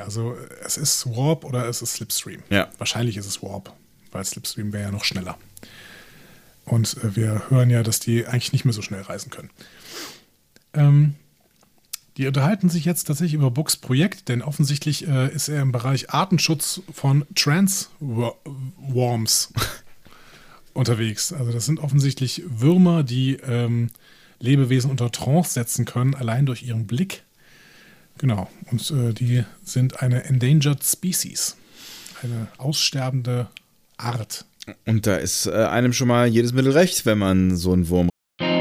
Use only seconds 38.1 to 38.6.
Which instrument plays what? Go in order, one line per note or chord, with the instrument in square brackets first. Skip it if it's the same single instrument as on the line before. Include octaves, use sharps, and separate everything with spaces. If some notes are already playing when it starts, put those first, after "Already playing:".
[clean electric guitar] F3 C4 D#4